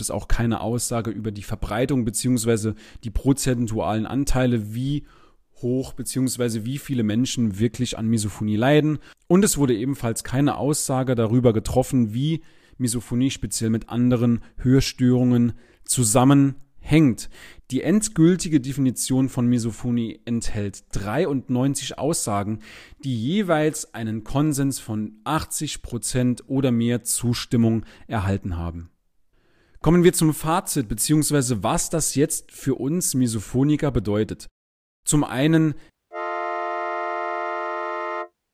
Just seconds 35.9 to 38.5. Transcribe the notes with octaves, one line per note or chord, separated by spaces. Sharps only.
F4 A4 D#5 F5